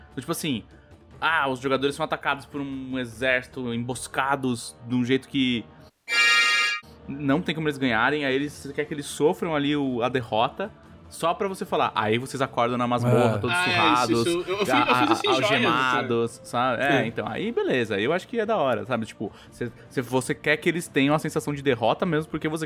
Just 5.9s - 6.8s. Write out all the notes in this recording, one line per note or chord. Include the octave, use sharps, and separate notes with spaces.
D#6 F6 G#6 A#6 C7 D7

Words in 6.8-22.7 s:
não tem como eles ganharem, aí eles, você quer que eles sofram ali o- a derrota. Só pra você falar, aí vocês acordam na masmorra, Ah. todos Ah, é, surrados, isso, isso. Eu- eu fiz- a- eu fiz a- isso em Joias, algemados, sabe? É, Sim. então, aí beleza, eu acho que é da hora, sabe? Tipo, você, você- você quer que eles tenham a sensação de derrota mesmo, porque você